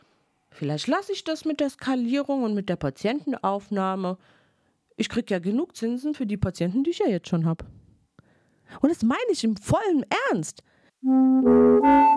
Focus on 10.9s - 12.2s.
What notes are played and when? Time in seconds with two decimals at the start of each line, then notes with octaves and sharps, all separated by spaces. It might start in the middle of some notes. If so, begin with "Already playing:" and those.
11.04 C4
11.44 B3 G#4
11.82 C#4 A5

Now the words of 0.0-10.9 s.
Vielleicht lasse ich das mit der Skalierung und mit der Patientenaufnahme. Ich kriege ja genug Zinsen für die Patienten, die ich ja jetzt schon habe. Und das meine ich im vollen Ernst.